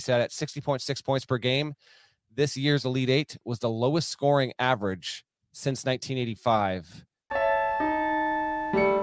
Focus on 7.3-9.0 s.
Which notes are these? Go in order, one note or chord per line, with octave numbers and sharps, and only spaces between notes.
C#5 E5 A5
D#4
G3 A3 C#7